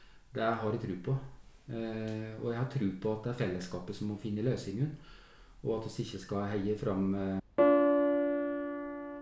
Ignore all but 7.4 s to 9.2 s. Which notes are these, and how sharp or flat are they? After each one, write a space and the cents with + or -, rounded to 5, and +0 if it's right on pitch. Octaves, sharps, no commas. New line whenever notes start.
D4 -35 F4 +0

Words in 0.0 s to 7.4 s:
det har jeg tro på. Og jeg har tro på at det er fellesskapet som må finne løsningen. Og at vi ikke skal heie fram